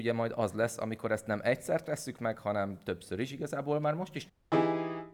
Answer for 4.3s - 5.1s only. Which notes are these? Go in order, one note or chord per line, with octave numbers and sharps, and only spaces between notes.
E3 D#4 E4 G4 G#4